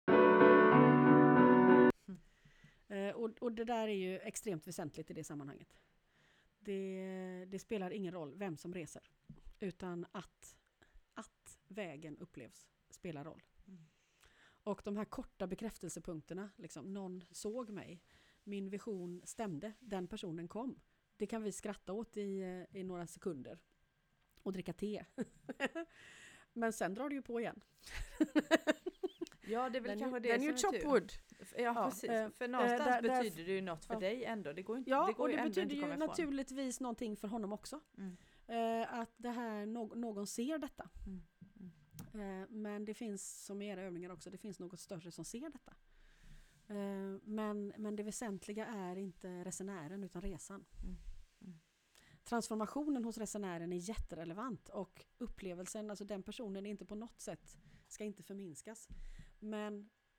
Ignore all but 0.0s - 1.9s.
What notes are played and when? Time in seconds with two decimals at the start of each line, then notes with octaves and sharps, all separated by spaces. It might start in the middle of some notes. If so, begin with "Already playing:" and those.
0.08 F#3 A3 D4 B4
0.39 F#3 A3 D4 B4
0.71 D3 B3 D4 F#4
1.04 D3 B3 D4 F#4
1.36 F#3 B3 D4
1.68 F#3 B3 D4